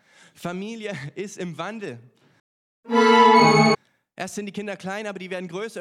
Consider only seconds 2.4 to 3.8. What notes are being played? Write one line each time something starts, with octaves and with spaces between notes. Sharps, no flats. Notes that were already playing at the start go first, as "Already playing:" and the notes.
A#3 A4 B5
D#3 A3 G#4 C#7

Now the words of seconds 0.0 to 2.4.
Familie ist im Wandel.